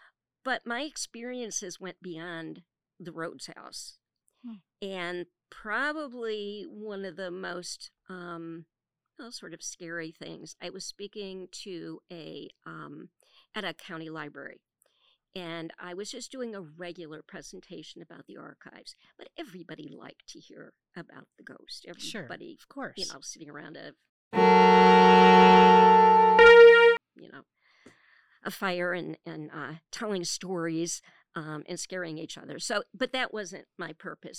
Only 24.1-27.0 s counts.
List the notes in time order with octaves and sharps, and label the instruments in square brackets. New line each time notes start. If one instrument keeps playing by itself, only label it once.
[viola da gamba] F#3 A#4 [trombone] A4
[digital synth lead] A#4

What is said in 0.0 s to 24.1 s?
but my experiences went beyond the rhodes house Hmm. and probably one of the most um, well, sort of scary things. I was speaking to a um, at a county library, and I was just doing a regular presentation about the archives. But everybody liked to hear about the ghost. Sure, Everybody, of course. you know, sitting around a